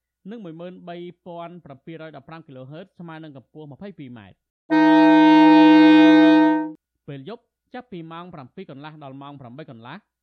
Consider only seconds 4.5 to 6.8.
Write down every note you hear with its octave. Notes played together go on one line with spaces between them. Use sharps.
E3 D#4